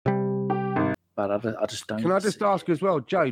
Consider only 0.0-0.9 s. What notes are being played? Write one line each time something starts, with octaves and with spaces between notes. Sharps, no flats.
C3 G3
G4
G#1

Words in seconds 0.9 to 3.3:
but I, I just don't. Can I just ask you as well, Joe?